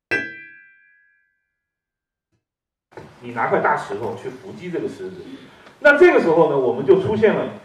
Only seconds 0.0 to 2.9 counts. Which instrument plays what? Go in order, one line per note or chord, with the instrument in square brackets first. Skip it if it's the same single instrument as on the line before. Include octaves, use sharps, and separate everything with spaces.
[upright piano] G6 G#6 B6 D7 E7